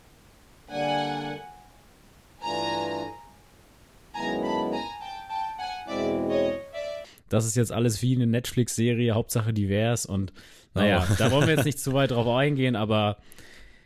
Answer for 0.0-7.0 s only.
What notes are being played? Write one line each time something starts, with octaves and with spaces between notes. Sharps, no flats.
D3 G3 A#3 D4 F#5 G#5
G2 E3 A3 D4 F4 G#5 A#5
F#2 D#3 G#3 B3 E4 G#5 A#5
A5 B5
G#5 A#5
G5 A5
G5 A5
F#5 G#5
E2 B2 G#3 C4 E4 D5 E5
C#5 D#5
D5 E5